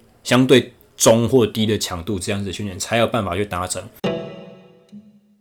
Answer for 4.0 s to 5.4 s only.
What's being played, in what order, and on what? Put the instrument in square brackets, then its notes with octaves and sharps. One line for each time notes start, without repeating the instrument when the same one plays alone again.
[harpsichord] E3 F#3